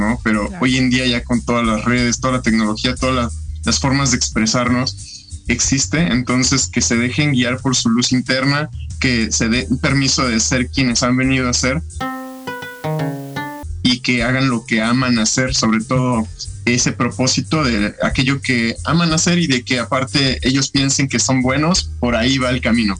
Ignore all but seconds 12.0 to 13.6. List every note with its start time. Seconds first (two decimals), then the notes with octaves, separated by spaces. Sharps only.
12.01 C4
12.47 B4
12.62 B4
12.84 D#3
12.99 C#3
13.36 D4